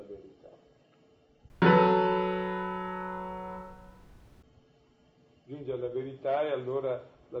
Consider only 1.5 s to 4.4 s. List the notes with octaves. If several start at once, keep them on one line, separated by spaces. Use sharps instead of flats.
F#3 A4 B4